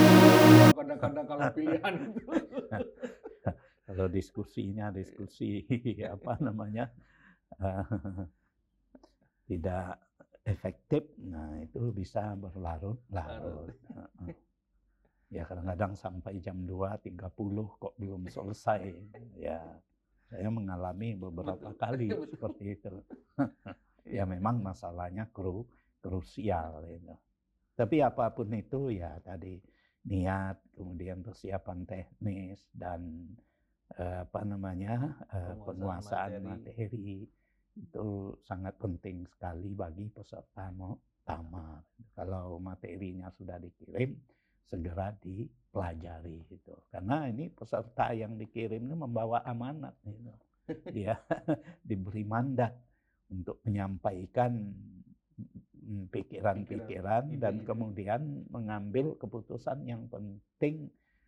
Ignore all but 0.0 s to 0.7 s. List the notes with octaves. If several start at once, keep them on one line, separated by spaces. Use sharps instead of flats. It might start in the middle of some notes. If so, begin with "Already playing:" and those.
Already playing: A#2 F#3 D#4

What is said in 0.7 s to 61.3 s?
kadang-kadang kalau pilihan itu. kalau diskusinya diskusi apa namanya tidak efektif, nah itu bisa berlarut-larut. Ya kadang-kadang sampai jam 2.30 kok belum selesai. Ya saya mengalami beberapa kali seperti itu. ya memang masalahnya kru, krusial itu. Tapi apa pun itu ya tadi niat, kemudian persiapan teknis dan eh, apa namanya eh, penguasaan materi. materi itu sangat penting sekali bagi peserta muktamar. Kalau materinya sudah dikirim, segera dipelajari itu. Karena ini peserta yang dikirim ini membawa amanat itu. Dia diberi mandat untuk menyampaikan pikiran-pikiran dan kemudian mengambil keputusan yang penting